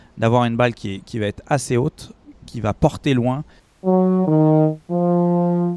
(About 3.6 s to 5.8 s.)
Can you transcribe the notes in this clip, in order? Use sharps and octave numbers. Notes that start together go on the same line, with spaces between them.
F#3
D#3
F3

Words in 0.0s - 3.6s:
d'avoir une balle qui, est- qui va être assez haute, qui va porter loin